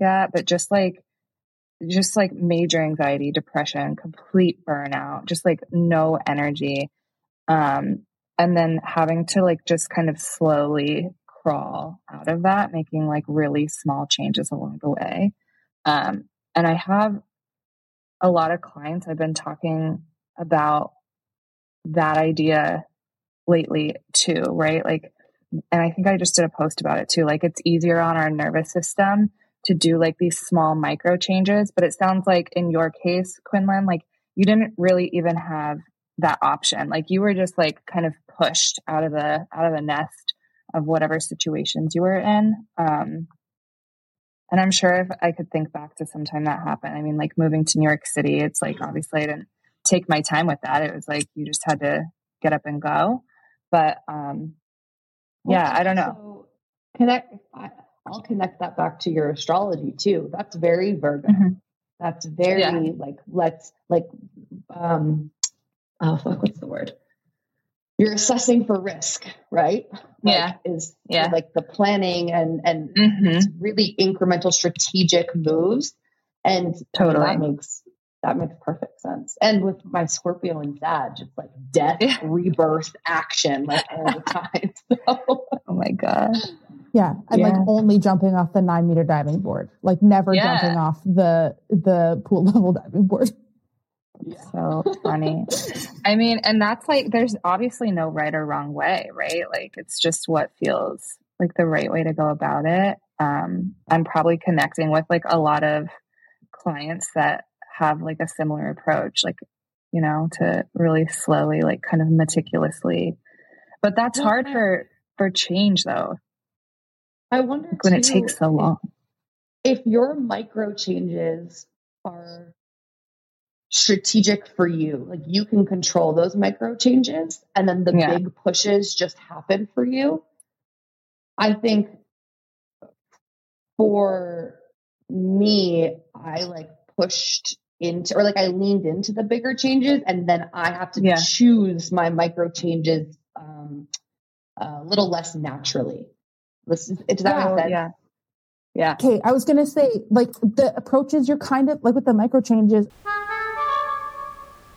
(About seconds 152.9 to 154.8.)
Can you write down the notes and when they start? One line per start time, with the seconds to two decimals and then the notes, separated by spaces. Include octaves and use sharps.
153.06 G#4
153.30 A4
153.57 D5
153.69 C#5